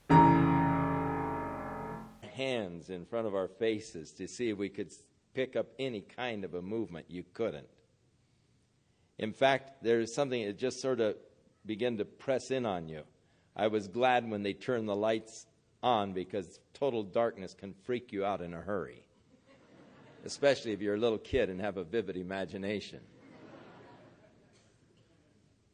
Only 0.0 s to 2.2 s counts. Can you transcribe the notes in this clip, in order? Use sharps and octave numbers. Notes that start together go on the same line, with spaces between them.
F1 C#3 E3 A#5